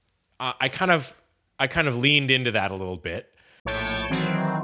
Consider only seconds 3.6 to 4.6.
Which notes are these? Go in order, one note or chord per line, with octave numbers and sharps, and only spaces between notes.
A#1 A2 C#5 A5 G6 D7
D#3 E3 F#3 C4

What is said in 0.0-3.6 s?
uh, I kind of I kind of leaned into that a little bit,